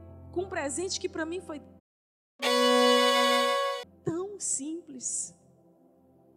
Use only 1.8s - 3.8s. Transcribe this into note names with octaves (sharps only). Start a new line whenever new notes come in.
B3 B4 C#5 F#5